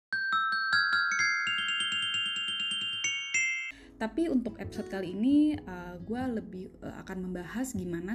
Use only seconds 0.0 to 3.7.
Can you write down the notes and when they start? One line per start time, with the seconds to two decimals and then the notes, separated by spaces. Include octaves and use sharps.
0.13 G6
0.33 E6
0.52 G6
0.73 F6 G#6
0.93 F6 G#6
1.12 C#7
1.19 G#6 C7
1.47 F7
1.58 G7
1.68 F7
1.80 G7
1.92 F7
2.02 G7
2.14 F7
2.26 G7
2.36 F7
2.48 G7
2.60 F7
2.71 G7
2.81 F7
2.93 G7
3.04 C#7 F7
3.34 C7 E7